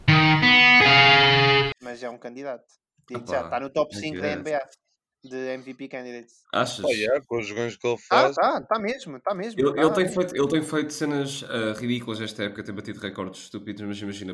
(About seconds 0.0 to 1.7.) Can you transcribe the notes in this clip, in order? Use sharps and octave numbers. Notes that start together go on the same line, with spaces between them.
D#3
B3
G#4 F5